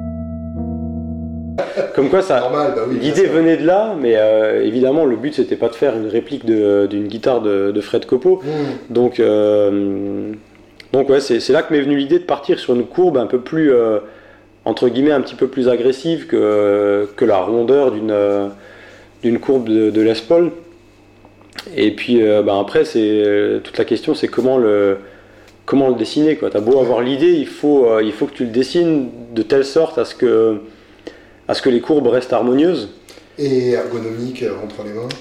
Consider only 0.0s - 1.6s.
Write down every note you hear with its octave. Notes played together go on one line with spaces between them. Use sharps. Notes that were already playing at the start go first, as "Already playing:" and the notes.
Already playing: E2 E3 A#3 E5
E2 E3 A#3